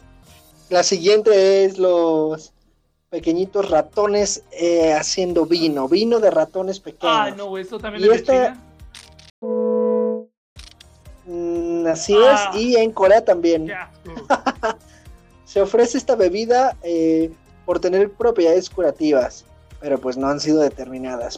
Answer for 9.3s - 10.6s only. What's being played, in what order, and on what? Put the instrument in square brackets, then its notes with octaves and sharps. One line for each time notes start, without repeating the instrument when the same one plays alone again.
[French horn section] A3 B4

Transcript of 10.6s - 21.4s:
Mm, así Ah. es. Y en Corea también. Se ofrece esta bebida eh, por tener propiedades curativas, pero pues no han sido determinadas.